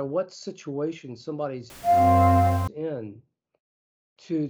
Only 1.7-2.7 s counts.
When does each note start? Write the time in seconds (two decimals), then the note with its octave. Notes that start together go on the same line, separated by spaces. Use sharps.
1.84 F#2 C4 F5